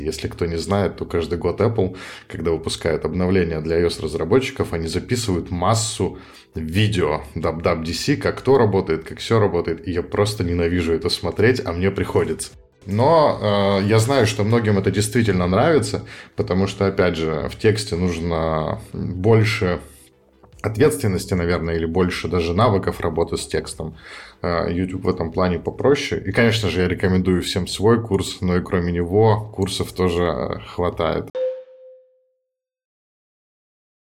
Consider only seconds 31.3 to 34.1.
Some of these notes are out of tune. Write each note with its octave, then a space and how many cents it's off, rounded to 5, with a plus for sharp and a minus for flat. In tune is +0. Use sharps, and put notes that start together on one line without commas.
C5 -30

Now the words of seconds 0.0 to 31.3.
Если кто не знает, то каждый год Apple, когда выпускает обновления для iOS-разработчиков, они записывают массу видео WWDC, как то работает, как все работает, и я просто ненавижу это смотреть, а мне приходится. Но э, я знаю, что многим это действительно нравится, потому что, опять же, в тексте нужно больше ответственности, наверное, или больше даже навыков работы с текстом. Э, YouTube в этом плане попроще. И, конечно же, я рекомендую всем свой курс, но и кроме него курсов тоже хватает.